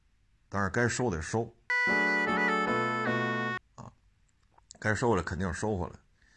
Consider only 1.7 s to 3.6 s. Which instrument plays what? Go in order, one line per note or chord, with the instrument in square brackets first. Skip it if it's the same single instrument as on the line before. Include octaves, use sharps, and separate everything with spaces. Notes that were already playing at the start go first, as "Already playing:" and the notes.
Already playing: [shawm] B4
[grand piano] F#3 A3 D4 G#4
[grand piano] F#3 A3 D4 G#4 [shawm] A4
[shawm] B4
A4
[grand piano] B2 A3 F4 B4 [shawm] A4
[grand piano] B2 A3 F4 B4 [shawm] F#4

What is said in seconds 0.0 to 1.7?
但是该收得收，